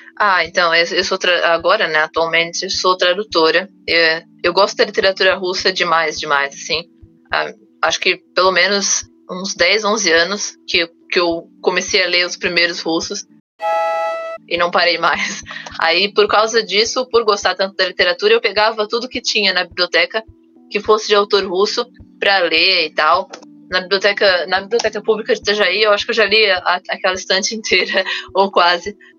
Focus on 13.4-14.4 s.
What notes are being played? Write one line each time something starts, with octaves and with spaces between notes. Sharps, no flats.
E5 G#5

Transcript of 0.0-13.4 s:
Ah, então, eu sou agora, né, atualmente sou tradutora. Eu, eu gosto da literatura russa demais, demais, assim. Ah, acho que pelo menos uns 10, 11 anos que, que eu comecei a ler os primeiros russos.